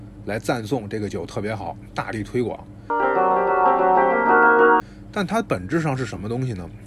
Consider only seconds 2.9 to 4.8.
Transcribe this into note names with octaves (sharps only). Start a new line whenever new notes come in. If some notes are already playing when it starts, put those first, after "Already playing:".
Already playing: D4 A#4 D5
C4 G4
F#3
C4
G4
F#3
A3 C4 G4
F#3
A3 C4 G4
A#3
D#4 F#4 A#4
A#3
D#4 F#4 A#4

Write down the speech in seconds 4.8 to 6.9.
但它本质上是什么东西呢？